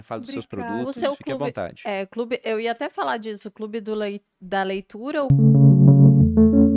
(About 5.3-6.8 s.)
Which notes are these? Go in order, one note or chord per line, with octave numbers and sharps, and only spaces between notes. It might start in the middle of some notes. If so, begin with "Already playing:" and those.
Already playing: C#3
A3
C#3
F#3
C#3
A3
E2
A3
C#4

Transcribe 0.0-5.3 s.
Fale dos seus produtos, O seu fique à clube- vontade. É, clube, eu ia até falar disso, o clube do lei- da leitura ou o